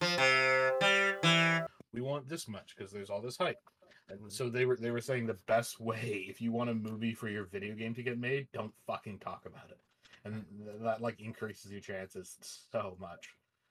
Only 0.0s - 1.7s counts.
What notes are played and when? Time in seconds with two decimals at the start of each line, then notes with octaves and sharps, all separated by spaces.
0.01 F3
0.18 C3
0.81 G3
1.23 E3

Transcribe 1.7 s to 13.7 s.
We want this much because there's all this hype. And so they were they were saying the best way if you want a movie for your video game to get made, don't fucking talk about it. And that like increases your chances so much.